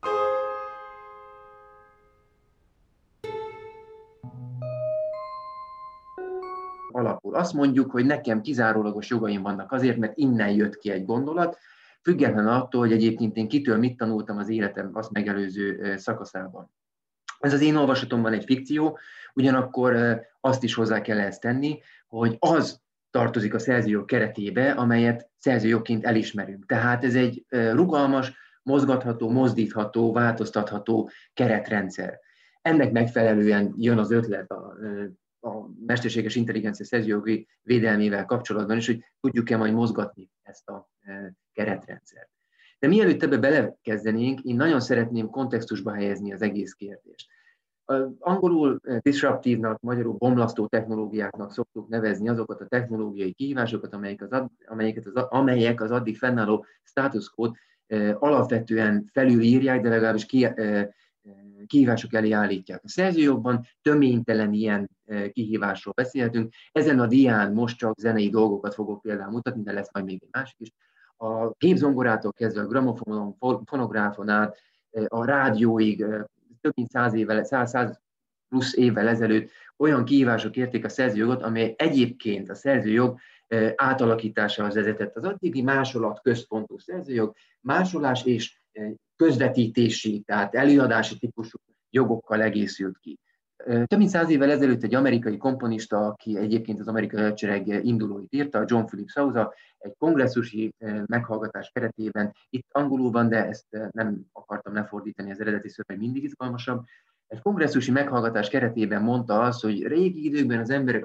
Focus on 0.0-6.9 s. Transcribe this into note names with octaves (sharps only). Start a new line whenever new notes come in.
G#4 C5 C6 D#6
A4
B2
D#5
C6
F#4
C#6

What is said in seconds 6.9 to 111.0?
alapul. Azt mondjuk, hogy nekem kizárólagos jogaim vannak azért, mert innen jött ki egy gondolat, független attól, hogy egyébként én kitől mit tanultam az életem azt megelőző szakaszában. Ez az én olvasatomban egy fikció, ugyanakkor azt is hozzá kell ezt tenni, hogy az tartozik a szerzőjog keretébe, amelyet szerzőjogként elismerünk. Tehát ez egy rugalmas, mozgatható, mozdítható, változtatható keretrendszer. Ennek megfelelően jön az ötlet a, a mesterséges intelligencia szerzőjogi védelmével kapcsolatban is, hogy tudjuk-e majd mozgatni ezt a keretrendszert. De mielőtt ebbe belekezdenénk, én nagyon szeretném kontextusba helyezni az egész kérdést. Angolul disruptívnak, magyarul bomlasztó technológiáknak szoktuk nevezni azokat a technológiai kihívásokat, amelyek az, amelyeket az, amelyek az addig fennálló status quo alapvetően felülírják, de legalábbis ki, kihívások elé állítják. A szerzőjogban töménytelen ilyen kihívásról beszélhetünk. Ezen a dián most csak zenei dolgokat fogok például mutatni, de lesz majd még egy másik is. A gépzongorától kezdve a gramofonon, fonográfon át, a rádióig, több mint száz évvel, száz, száz plusz évvel ezelőtt olyan kihívások érték a szerzőjogot, amely egyébként a szerzőjog átalakításához vezetett. Az addigi másolat központú szerzőjog másolás és közvetítési, tehát előadási típusú jogokkal egészült ki. Több mint száz évvel ezelőtt egy amerikai komponista, aki egyébként az amerikai hadsereg indulóit írta, John Philip Sousa, egy kongresszusi meghallgatás keretében, itt angolul van, de ezt nem akartam lefordítani, az eredeti szöveg mindig izgalmasabb, egy kongresszusi meghallgatás keretében mondta azt, hogy régi időkben az emberek